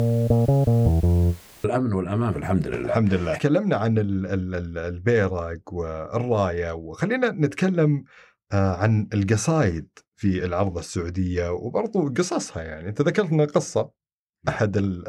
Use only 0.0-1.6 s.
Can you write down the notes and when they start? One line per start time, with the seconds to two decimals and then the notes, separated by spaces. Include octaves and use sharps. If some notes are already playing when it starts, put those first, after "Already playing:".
Already playing: A#2
0.30 A#2
0.48 C#3
0.67 A#2
0.85 E2
1.03 F2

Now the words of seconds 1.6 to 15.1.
الأمن والأمان الحمد لله. الحمد لله. تكلمنا عن ال- ال- ال- البيرق والراية وخلينا نتكلم آه، عن القصايد في العرضه السعودية وبرضو قصصها يعني. أنت ذكرت لنا قصة أحد ال-